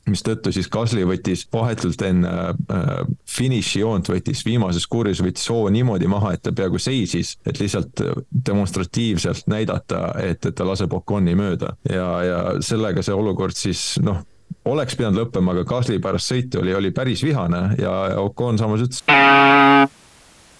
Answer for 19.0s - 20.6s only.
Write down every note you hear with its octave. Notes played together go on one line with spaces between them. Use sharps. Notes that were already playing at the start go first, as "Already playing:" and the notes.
D3
C#3